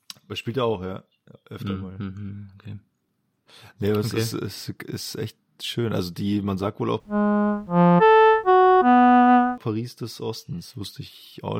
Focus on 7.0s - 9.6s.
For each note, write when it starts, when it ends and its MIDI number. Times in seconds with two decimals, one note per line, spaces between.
7.08 7.61 56
7.69 7.96 53
8.00 8.36 69
8.46 8.81 66
8.83 9.53 59